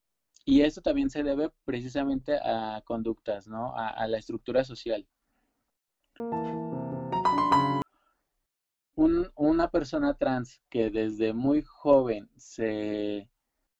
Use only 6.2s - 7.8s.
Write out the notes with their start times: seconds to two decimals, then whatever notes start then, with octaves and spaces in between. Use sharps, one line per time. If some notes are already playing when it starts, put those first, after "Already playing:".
Already playing: A#3
6.32 E3 A5
6.53 E3
6.72 C3
6.92 C3
7.12 F#3 A#5
7.25 B5
7.32 D4
7.38 C6
7.51 C#3 B5